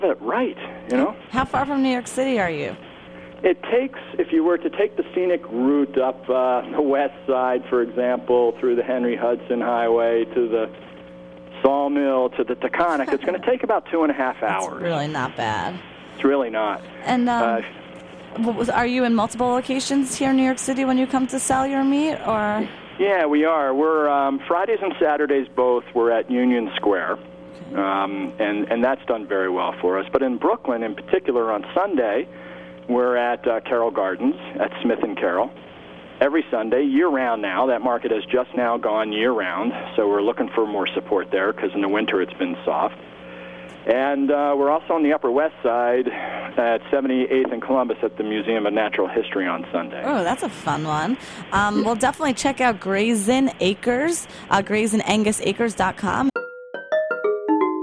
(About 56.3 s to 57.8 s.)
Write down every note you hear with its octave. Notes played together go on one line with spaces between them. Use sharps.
B4
C#5
D#5
B4
G#4
D#4
F#4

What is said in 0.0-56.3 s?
it right, you know. How far from New York City are you? It takes, if you were to take the scenic route up uh, the west side, for example, through the Henry Hudson Highway to the Sawmill to the Taconic, it's going to take about two and a half hours. It's really not bad. It's really not. And um, uh, are you in multiple locations here in New York City when you come to sell your meat, or? Yeah, we are. We're um, Fridays and Saturdays both. We're at Union Square, um, and and that's done very well for us. But in Brooklyn, in particular, on Sunday, we're at uh, Carroll Gardens at Smith and Carroll every Sunday, year round now. That market has just now gone year round, so we're looking for more support there because in the winter it's been soft. And uh, we're also on the Upper West Side at 78th and Columbus at the Museum of Natural History on Sunday. Oh, that's a fun one. Um, we'll definitely check out Grazen Acres, uh, grazinangusacres.com,